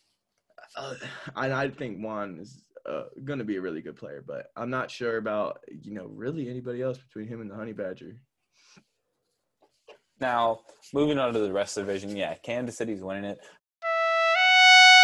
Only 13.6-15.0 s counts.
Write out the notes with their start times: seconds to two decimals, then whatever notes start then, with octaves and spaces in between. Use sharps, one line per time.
13.85 E5
14.36 F#5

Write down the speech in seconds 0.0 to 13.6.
uh, and I think Juan is uh, going to be a really good player, but I'm not sure about you know really anybody else between him and the Honey Badger. Now, moving on to the rest of the division, yeah, Kansas City's winning it,